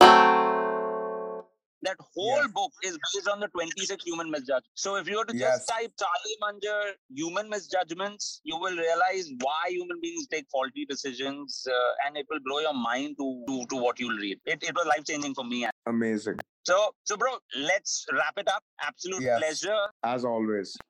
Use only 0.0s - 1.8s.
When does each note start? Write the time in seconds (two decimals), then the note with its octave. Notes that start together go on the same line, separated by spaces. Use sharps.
0.01 F#3 A3 C4